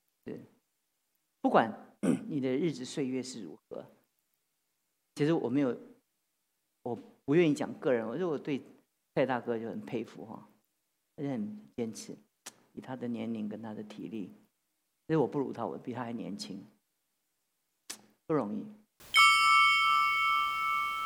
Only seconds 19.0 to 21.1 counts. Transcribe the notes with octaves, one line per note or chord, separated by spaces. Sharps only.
D6 E6 C#7 G7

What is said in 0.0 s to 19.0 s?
是不管你的日子岁月是如何，其实我没有，我不愿意讲个人，我说我对蔡大哥就很佩服哈，他很坚持，以他的年龄跟他的体力，其实我不如他，我比他还年轻，不容易。